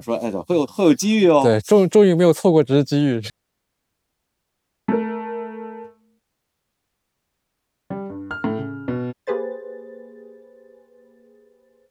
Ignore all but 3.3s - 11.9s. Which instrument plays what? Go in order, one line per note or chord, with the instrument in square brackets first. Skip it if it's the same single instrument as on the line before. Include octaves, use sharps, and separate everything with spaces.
[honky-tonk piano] A3 A#4
[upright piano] G3
G2
F6
A2
C#3
B2
[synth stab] A#3 G4 G#4 B4 C5 A6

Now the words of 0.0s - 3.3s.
说哎，会有会有机遇哦。对，终终于没有错过，只是机遇。